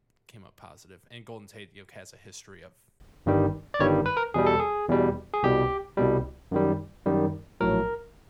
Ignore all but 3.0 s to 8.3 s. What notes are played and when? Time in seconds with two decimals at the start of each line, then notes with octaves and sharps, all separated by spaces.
3.26 G1 G2 D#3 G3
3.74 D5
3.80 G1 G2 D#3 G3 C#5
4.06 B4
4.17 A#4
4.34 E2 B2 G3 G#4
4.46 A4
4.60 G#4
4.89 E2 B2 G3
5.34 G#4
5.43 C2 B2 G3 G4
5.97 C2 B2 G3
6.51 F#2 D#3 G3
7.06 F#2 D#3 G3
7.61 A#1 A2 F#3 A#4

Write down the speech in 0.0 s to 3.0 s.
came up positive. And Golden Tate you know, has a history of